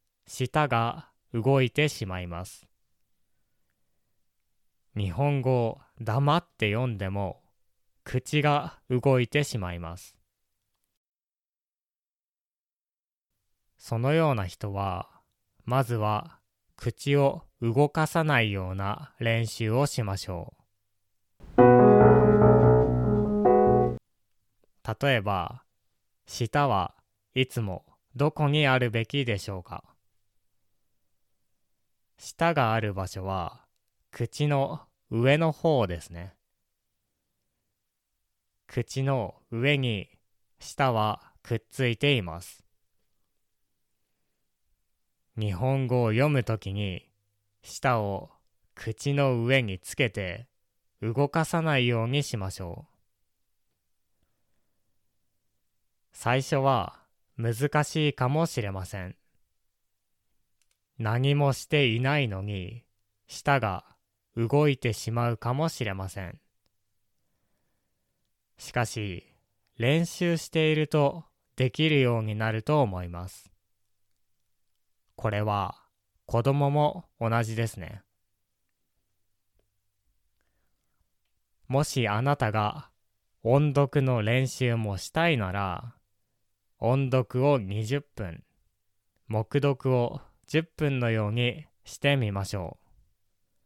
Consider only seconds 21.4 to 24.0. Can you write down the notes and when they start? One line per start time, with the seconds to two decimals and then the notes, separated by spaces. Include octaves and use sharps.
21.58 B2 F#4 B4
21.79 G#3
22.00 B1
22.21 G#3
22.41 B1
22.62 B1
22.83 B1
23.04 G#3
23.25 G#3
23.45 G#3 F#4 B4
23.66 B1